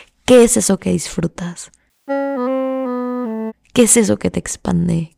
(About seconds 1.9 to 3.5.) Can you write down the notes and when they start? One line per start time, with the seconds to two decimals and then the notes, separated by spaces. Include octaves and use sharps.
2.09 C#4
2.37 B3
2.47 C4
2.86 B3
3.25 A3